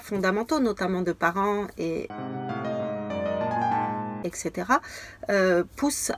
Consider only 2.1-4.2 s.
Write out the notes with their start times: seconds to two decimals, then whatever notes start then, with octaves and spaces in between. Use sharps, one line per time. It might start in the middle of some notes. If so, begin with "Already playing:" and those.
Already playing: G#2 F#5
2.18 C3
2.34 C3
2.49 A2 F5
2.64 A2 D#5
2.80 G#2
2.95 G#2
3.10 F#2 D5
3.26 F#2 D#5
3.41 A#2 A5
3.51 G#5
3.56 A#2
3.62 G5
3.71 G#2 A5
3.86 G#2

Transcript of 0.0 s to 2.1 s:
fondamentaux, notamment de parents, et,